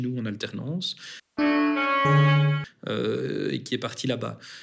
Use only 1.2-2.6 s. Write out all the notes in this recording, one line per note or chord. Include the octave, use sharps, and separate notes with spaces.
F#3 A3 D4
C#4
D3 G#4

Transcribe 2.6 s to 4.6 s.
euh, et qui est parti là-bas.